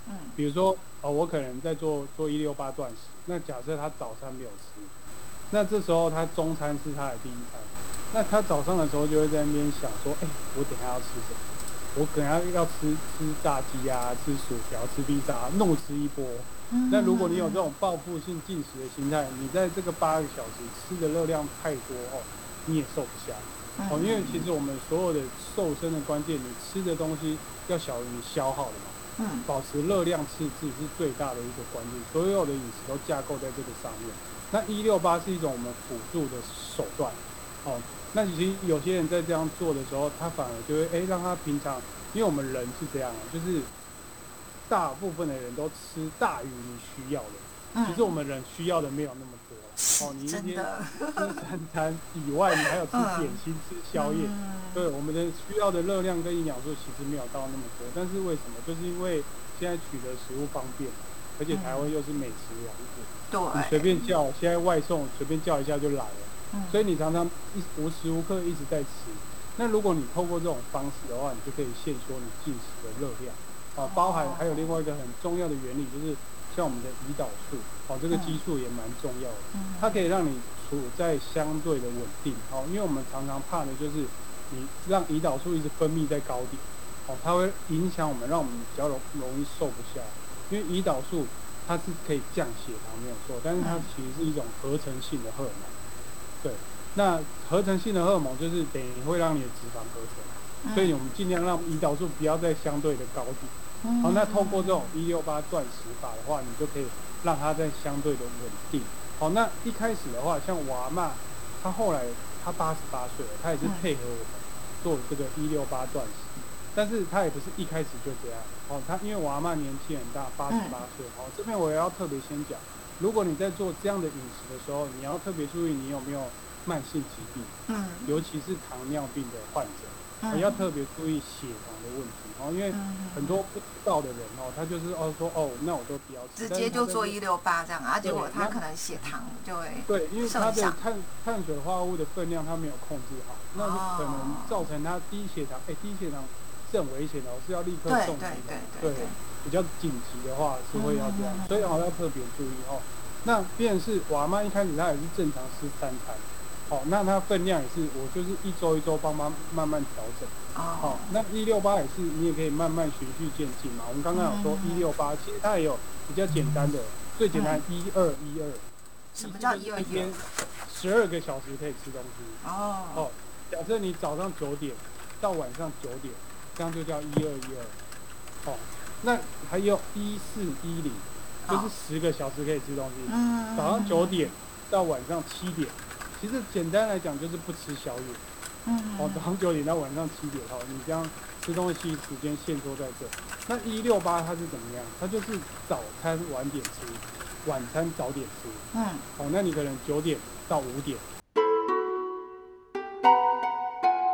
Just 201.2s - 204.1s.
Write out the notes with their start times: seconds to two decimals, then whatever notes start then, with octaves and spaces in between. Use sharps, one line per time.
201.36 E4 A4 C5 B5
201.68 F#4
202.75 G4
203.03 B4 F#5 A#5 B5
203.43 F#5
203.83 F4 F#5 G#5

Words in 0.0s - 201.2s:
嗯。比如说哦，我可能在做做一六八断食，那假设他早餐没有吃，那这时候他中餐是他的第一餐。那他早上的时候就会在那边想说，哎，我等下要吃什么？我可能要要吃吃炸鸡啊，吃薯条，吃披萨，怒吃一波。那如果你有这种报复性进食的心态，你在这个八个小时吃的热量太多哦，你也瘦不下。哦，因为其实我们所有的瘦身的关键，你吃的东西要小于你消耗的嘛。嗯。保持热量赤字是最大的一个关键，所有的饮食都架构在这个上面。那一六八是一种我们辅助的手段。哦。那其实有些人在这样做的时候，他反而就会哎，让他平常，因为我们人是这样，就是大部分的人都吃大于你需要的。其实我们人需要的没有那么多。哦，你一天吃三餐以外，你还有吃点心、吃宵夜。对，我们的需要的热量跟营养素其实没有到那么多。但是为什么？就是因为现在取得食物方便，而且台湾又是美食王国，对，你随便叫，现在外送随便叫一下就来了。所以你常常一无时无刻一直在吃，那如果你透过这种方式的话，你就可以限缩你进食的热量，啊，包含还有另外一个很重要的原理，就是像我们的胰岛素，哦，这个激素也蛮重要的，它可以让你处在相对的稳定，哦，因为我们常常怕的就是你让胰岛素一直分泌在高点，哦，它会影响我们，让我们比较容容易瘦不下，因为胰岛素它是可以降血糖没有错，但是它其实是一种合成性的荷尔蒙。对，那合成性的荷尔蒙就是等于会让你的脂肪合成，所以我们尽量让胰岛素不要在相对的高点。好，那透过这种一六八断食法的话，你就可以让它在相对的稳定。好，那一开始的话，像娃妈，他后来他八十八岁了，他也是配合我们做这个一六八断食，但是他也不是一开始就这样。哦，他因为娃妈年纪很大，八十八岁。好，这边我也要特别先讲。如果你在做这样的饮食的时候，你要特别注意你有没有慢性疾病，嗯，尤其是糖尿病的患者，你要特别注意血糖的问题哦，因为很多不知道的人哦，他就是哦说哦，那我都不要直接就做一六八这样啊，结果他可能血糖就会对，因为他的碳碳水化合物的分量他没有控制好，那可能造成他低血糖，哎，低血糖。是很危险的，是要立刻送医的。对，比较紧急的话是会要这样，所以好要特别注意哦。那便是我妈一开始她也是正常吃三餐，好，那它分量也是，我就是一周一周帮忙慢慢调整。哦好，，那一六八也是，你也可以慢慢循序渐进嘛。我们刚刚有说嗯一六八，其实它也有比较简单的，最简单一二一二。什么叫一二一天十二个小时可以吃东西。哦，哦，假设你早上九点到晚上九点，这样就叫一二一二。哦，那还有一四一零，就是哦十个小时可以吃东西。嗯，早上九点到晚上七点，其实简单来讲就是不吃宵夜。嗯，哦，早上九点到晚上七点，哦，你这样吃东西时间限缩在这。那一六八它是怎么样？它就是早餐晚点吃，晚餐早点吃。嗯哦，那你可能九点到五点